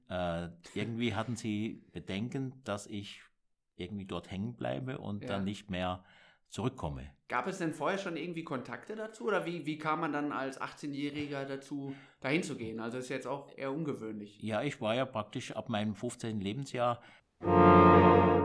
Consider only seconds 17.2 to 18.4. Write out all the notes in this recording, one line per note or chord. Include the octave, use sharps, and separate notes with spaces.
F#2 D3 F3 A#3